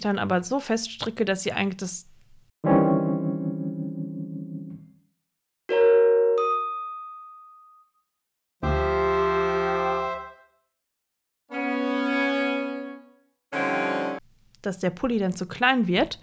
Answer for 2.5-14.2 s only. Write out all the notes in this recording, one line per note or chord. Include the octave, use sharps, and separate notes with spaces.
D#3 E3 G3 C4 C#4
F#4 A#4 C#5 A#5
D#6
D2 F3 G4 C5 E5
B3 C#4
D3 F3 G3 C4 C#4 D#4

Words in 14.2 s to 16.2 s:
dass der Pulli dann zu klein wird,